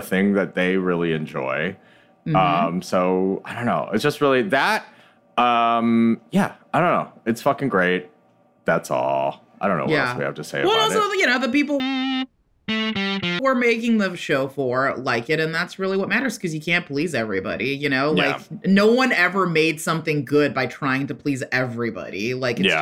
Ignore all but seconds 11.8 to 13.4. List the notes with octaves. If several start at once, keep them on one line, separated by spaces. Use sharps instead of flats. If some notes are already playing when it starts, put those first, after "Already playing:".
Already playing: C4
A3
G3
F3